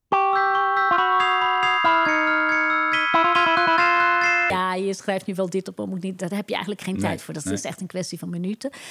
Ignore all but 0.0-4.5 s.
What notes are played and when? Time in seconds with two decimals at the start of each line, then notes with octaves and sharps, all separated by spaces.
0.12 G4 C#6
0.33 E6 G6 B6
0.55 C#6
0.76 E6 G6 B6
0.91 F4
0.98 F#4 B5
1.20 D#6 G#6 C7 F7
1.41 B5
1.63 D#6 G#6 C7 F7
1.84 E4 F6
2.05 D#4 G#6 C#7
2.27 F6
2.49 G#6 C#7
2.70 E6
2.92 G#6 B6 D#7 G7
3.14 E4 E6
3.24 F4
3.35 F4 G#6 B6 D#7 G7
3.46 E4
3.57 F4 F#6
3.67 E4
3.78 F4 A6 C7 E7
4.00 F#6
4.21 A6 C7 E7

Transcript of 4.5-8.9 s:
ja, je schrijft nu wel dit op, maar moet niet. Daar heb je eigenlijk geen Nee, tijd voor. Dat nee. is echt een kwestie van minuten.